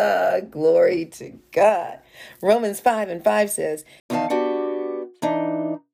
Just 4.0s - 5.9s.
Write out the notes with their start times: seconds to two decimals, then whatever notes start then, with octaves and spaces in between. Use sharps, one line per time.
4.10 E2 D#3 D#4 G#4 F5 A5
4.30 B3 D4 F#4 G4
5.22 E3 D4 D#4